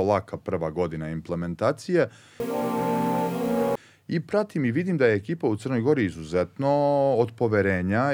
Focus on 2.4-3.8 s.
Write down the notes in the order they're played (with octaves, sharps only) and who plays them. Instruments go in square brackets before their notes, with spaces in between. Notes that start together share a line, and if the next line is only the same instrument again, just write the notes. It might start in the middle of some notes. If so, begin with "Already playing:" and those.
Already playing: [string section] C3 F3 A#3
[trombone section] C4 D4
B3 C#4